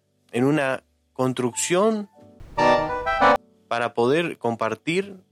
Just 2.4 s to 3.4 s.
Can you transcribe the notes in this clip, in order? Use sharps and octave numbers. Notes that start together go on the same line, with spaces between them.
B2 D#3 D5 A5 A#5 D6
D#3
B4
E5 G5
A#3 C4 C#4 B4 D5 F#5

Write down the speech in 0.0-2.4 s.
en una construcción